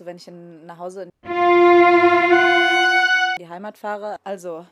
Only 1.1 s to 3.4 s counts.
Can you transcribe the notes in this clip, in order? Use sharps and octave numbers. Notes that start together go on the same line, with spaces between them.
F4
F#5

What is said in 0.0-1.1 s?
wenn ich in, nach Hause in